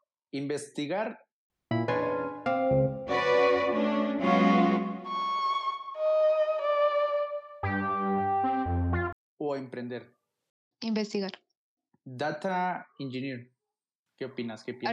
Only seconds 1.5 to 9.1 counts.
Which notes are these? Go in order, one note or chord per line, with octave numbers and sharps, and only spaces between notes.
A#2 E4 B5
E2 C#4 D4 B4 G#5 C6
C4 F5 D6
C#2
C#4 F#4 B4 D5
A3 C#4 D4
F#3 G#3 B3 C#4 F4 F#4
C#6
D#5
D5
G2 G4
C4
F2
F4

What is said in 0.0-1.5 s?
¿Investigar